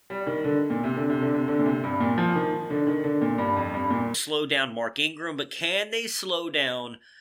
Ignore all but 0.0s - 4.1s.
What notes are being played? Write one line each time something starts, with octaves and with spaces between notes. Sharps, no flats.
G3
D#3
D3
A#2
C3
D3
C3
D3
C3
D3
A#2
C3
G2
A#2
F3
D#3
D3
D#3
D3
A#2
G2
F2
G2
A#2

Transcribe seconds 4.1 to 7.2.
slow down Mark Ingram, but can they slow down